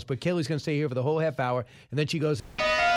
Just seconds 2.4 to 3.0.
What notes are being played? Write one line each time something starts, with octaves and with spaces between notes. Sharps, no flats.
B3 D#5
F5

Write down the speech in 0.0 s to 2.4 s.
But Kayleigh's going to stay here for the whole half hour, and then she goes